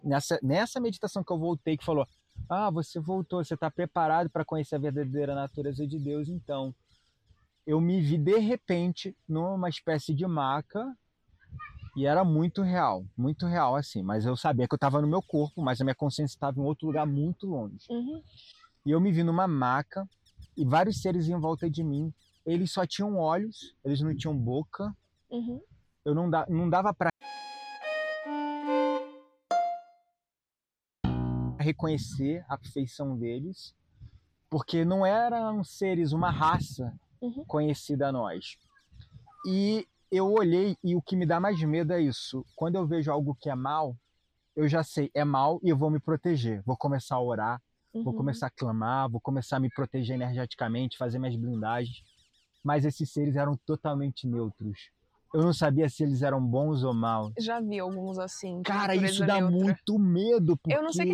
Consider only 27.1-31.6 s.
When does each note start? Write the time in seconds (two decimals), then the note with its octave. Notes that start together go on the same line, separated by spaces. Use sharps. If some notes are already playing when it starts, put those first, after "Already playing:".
27.24 G#5
27.84 D#5
28.25 D4
28.64 D4 C5
29.51 F5
31.04 B1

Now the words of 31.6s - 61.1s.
reconhecer a feição deles, porque não eram seres, uma raça Uhum. conhecida a nós. E eu olhei e o que me dá mais medo é isso. Quando eu vejo algo que é mal, eu já sei, é mal e eu vou me proteger. Vou começar a orar, vou Uhum. começar a clamar, vou começar a me proteger energeticamente, fazer minhas blindagens. Mas esses seres eram totalmente neutros. Eu não sabia se eles eram bons ou maus. Já vi alguns assim. Cara, isso dá neutra. muito medo. Porque Eu não sei